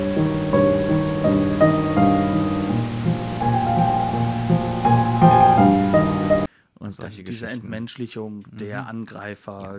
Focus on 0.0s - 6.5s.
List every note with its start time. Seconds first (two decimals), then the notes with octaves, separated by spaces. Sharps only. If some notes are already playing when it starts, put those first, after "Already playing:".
Already playing: G2 C#5
0.16 D#3
0.53 G2 C#5
0.89 D#3
1.24 G2 D#5
1.61 D#3 D#5
1.97 G2 F5
2.33 D#3
2.69 A#2
3.05 F3
3.41 A#2 G#5
3.54 G5
3.66 F5
3.77 F3 G5
4.13 A#2
4.50 F3
4.85 A#2 G#5
5.22 F3 G5
5.31 G#5
5.40 G5
5.57 G2 F5
5.93 D#3 D#5
6.30 D#5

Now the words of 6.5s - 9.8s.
und solche diese Entmenschlichung der mhm. Angreifer, ja.